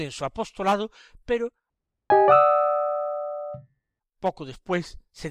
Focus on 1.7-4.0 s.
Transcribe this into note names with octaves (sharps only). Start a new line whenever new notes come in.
G4 D#5 G#5
D5 F#5 D#6 E6